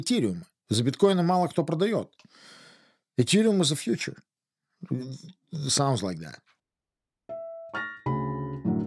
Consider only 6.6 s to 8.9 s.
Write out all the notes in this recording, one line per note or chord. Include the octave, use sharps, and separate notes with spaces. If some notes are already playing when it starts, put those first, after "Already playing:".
E5
C#6 F6 A6 A#6
D2 C#3 B5
F#2 A2 D3 F#3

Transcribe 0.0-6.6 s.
эфириум. За биткоином мало кто продает. Ethereum is the future. Sounds like that,